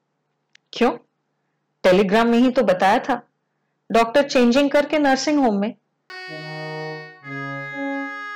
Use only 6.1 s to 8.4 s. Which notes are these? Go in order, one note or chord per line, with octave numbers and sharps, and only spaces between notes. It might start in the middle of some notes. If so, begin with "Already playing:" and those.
Already playing: F#4
D#3
C#3 G#4
C#4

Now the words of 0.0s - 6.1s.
क्यों? टेलीग्राम में ही तो बताया था। डॉक्टर चेंजिंग करके नर्सिंग होम में।